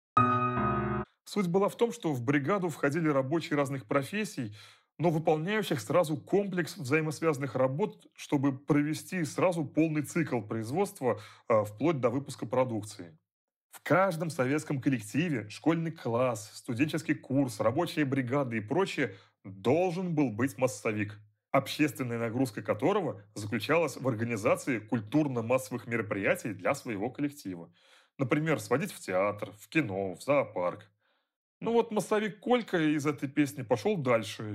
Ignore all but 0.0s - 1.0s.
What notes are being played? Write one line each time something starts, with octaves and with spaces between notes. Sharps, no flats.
B2 D#6
C#2